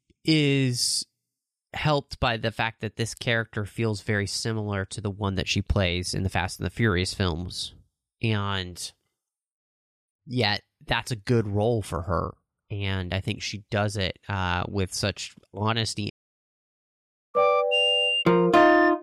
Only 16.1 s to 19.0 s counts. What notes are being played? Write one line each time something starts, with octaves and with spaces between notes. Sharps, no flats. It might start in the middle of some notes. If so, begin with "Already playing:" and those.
B4 D5 G5 D6
F7
F3 A#4 A#5
D#4 F4 D#5 A6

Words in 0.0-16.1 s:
is helped by the fact that this character feels very similar to the one that she plays in the Fast and the Furious films, and yet that's a good role for her and I think she does it uh, with such honesty.